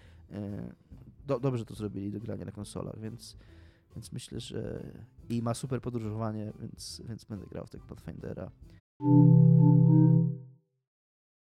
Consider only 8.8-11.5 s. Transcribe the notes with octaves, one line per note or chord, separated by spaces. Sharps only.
C3 E3 D4
D4
D#4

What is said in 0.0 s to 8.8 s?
Yy, do, dobrze to zrobili do grania na konsolach, więc, więc myślę, że i ma super podróżowanie, więc, więc będę grał w tego Pathfindera.